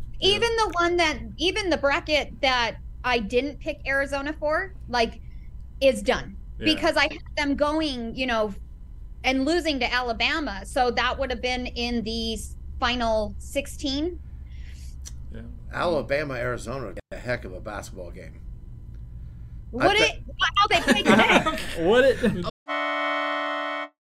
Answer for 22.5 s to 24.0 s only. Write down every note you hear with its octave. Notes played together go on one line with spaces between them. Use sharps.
D4 D#5 E5 F#5 C6 C#6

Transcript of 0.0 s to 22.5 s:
Even the one that, even the bracket that I didn't pick Arizona for, like, is done Yeah. because I had them going, you know, and losing to Alabama. So that would have been in the final 16. Yeah. Alabama Arizona would be a heck of a basketball game. Would I it? How they played today? What it? Depends